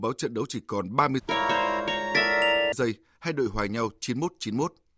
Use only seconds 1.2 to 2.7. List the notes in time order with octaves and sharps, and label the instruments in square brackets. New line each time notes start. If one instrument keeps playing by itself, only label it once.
[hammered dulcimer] G#2 G3 F4 [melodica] E4 A#5 [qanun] A#4 C#5
[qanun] C5 C#5
[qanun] C#5 [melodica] A#5
[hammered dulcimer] D3 E4 D#5 [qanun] A#4 E5 [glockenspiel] A6 B6
[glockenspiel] F7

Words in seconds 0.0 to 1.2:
báo trận đấu chỉ còn 30